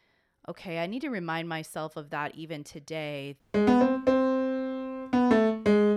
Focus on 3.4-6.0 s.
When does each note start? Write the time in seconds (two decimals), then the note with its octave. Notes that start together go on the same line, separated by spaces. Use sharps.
3.54 G#3
3.67 B3
3.81 C4
4.07 C4
5.13 B3
5.31 A3
5.66 G#3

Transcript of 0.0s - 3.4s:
okay, I need to remind myself of that even today.